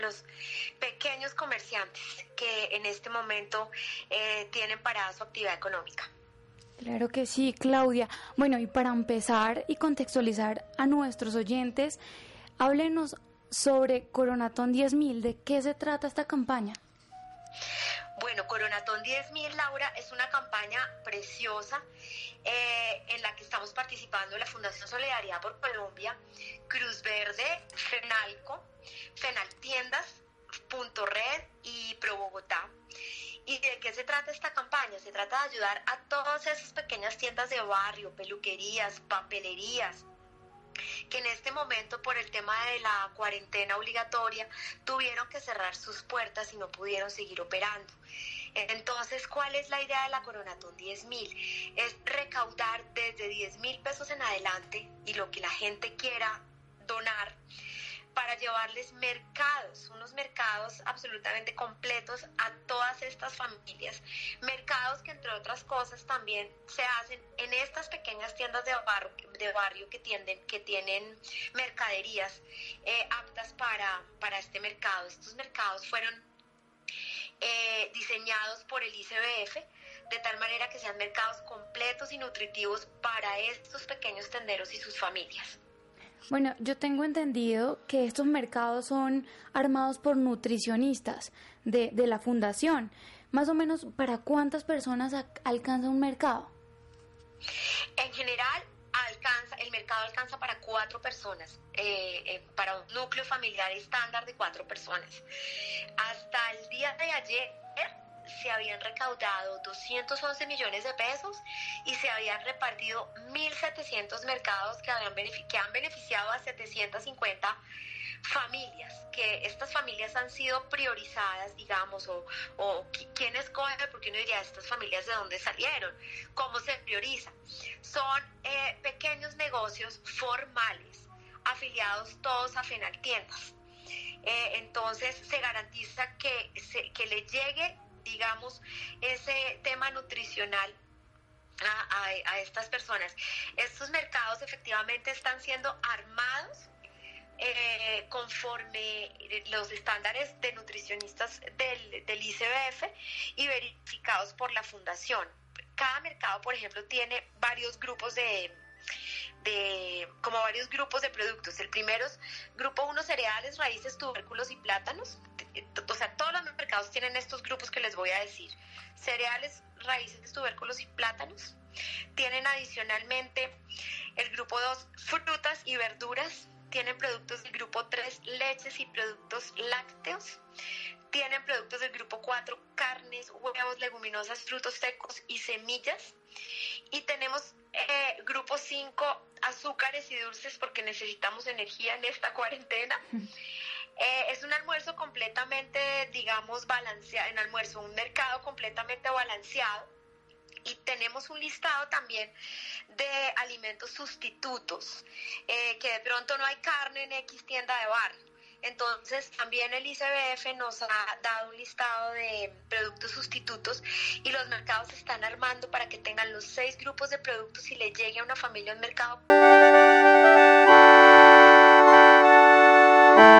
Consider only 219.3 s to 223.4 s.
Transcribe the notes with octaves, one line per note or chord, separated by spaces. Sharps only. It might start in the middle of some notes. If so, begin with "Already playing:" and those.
Already playing: D4 G4
F#5
G5
D5 F#5
D5 F#5
G5
F#5
E5 G5
F#5 A5
D4 F#4 A4 G5 B5
C6
G5 B5
F#5 A5
A3 E4 A4 G5 B5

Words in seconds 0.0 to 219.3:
los pequeños comerciantes que en este momento eh, tienen parada su actividad económica. Claro que sí, Claudia. Bueno, y para empezar y contextualizar a nuestros oyentes, háblenos sobre Coronatón 10.000, ¿de qué se trata esta campaña? Bueno, Coronatón 10.000, Laura, es una campaña preciosa eh, en la que estamos participando la Fundación Solidaridad por Colombia, Cruz Verde, FENALCO, FENALTIendas, Punto Red y Pro Bogotá. ¿Y de qué se trata esta campaña? Se trata de ayudar a todas esas pequeñas tiendas de barrio, peluquerías, papelerías, que en este momento por el tema de la cuarentena obligatoria tuvieron que cerrar sus puertas y no pudieron seguir operando. Entonces, ¿cuál es la idea de la Coronatón 10 mil? Es recaudar desde 10 mil pesos en adelante y lo que la gente quiera donar para llevarles mercados, unos mercados absolutamente completos a todas estas familias. Mercados que entre otras cosas también se hacen en estas pequeñas tiendas de barrio, de barrio que, tienden, que tienen mercaderías eh, aptas para, para este mercado. Estos mercados fueron eh, diseñados por el ICBF de tal manera que sean mercados completos y nutritivos para estos pequeños tenderos y sus familias. Bueno, yo tengo entendido que estos mercados son armados por nutricionistas de, la fundación. Más o menos, ¿para cuántas personas alcanza un mercado? En general, alcanza, el mercado alcanza para cuatro personas, eh, eh, para un núcleo familiar estándar de cuatro personas. Hasta el día de ayer se habían recaudado 211 millones de pesos y se habían repartido 1.700 mercados que, habían que han beneficiado a 750 familias, que estas familias han sido priorizadas, digamos, o, o quién escoge, porque uno diría, estas familias de dónde salieron, cómo se prioriza. Son eh, pequeños negocios formales, afiliados todos a FENAL Tiendas. Eh, entonces se garantiza que, se, que le llegue digamos, ese tema nutricional a, estas personas. Estos mercados efectivamente están siendo armados eh, conforme los estándares de nutricionistas del, del, ICBF y verificados por la fundación. Cada mercado, por ejemplo, tiene varios grupos de, de como varios grupos de productos. El primero es grupo 1 cereales, raíces, tubérculos y plátanos. O sea, todos los mercados tienen estos grupos que les voy a decir. Cereales, raíces, tubérculos y plátanos. Tienen adicionalmente el grupo 2 frutas y verduras. Tienen productos del grupo 3 leches y productos lácteos. Tienen productos del grupo 4 carnes, huevos, leguminosas, frutos secos y semillas. Y tenemos eh, grupo 5, azúcares y dulces porque necesitamos energía en esta cuarentena. Eh, es un almuerzo completamente, digamos, balanceado, en almuerzo, un mercado completamente balanceado. Y tenemos un listado también de alimentos sustitutos, eh, que de pronto no hay carne en X tienda de bar. Entonces, también el ICBF nos ha dado un listado de productos sustitutos y los mercados se están armando para que tengan los seis grupos de productos y le llegue a una familia un mercado